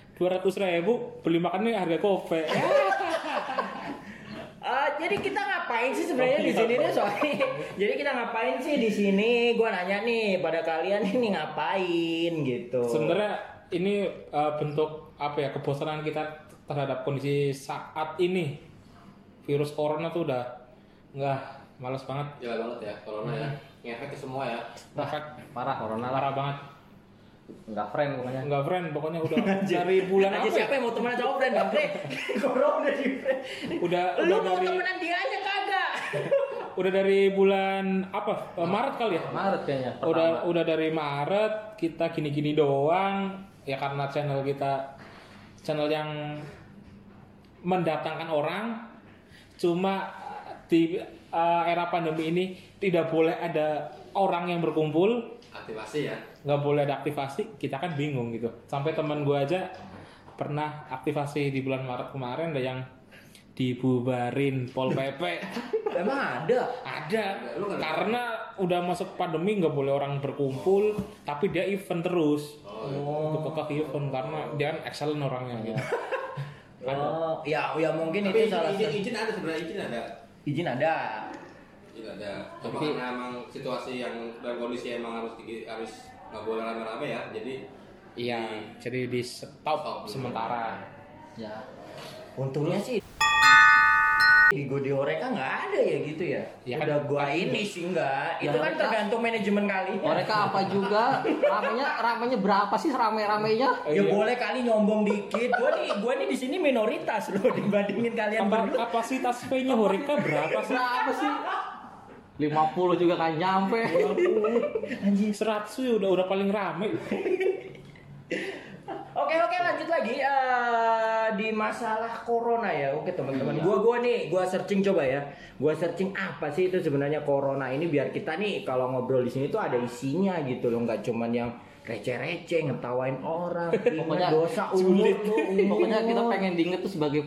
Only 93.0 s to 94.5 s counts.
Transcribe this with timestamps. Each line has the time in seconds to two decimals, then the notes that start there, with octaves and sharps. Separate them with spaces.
93.21 A5 D6 A#6 D#7
93.42 D#6 F#6 A6 C7 E7
94.20 F#6 A#6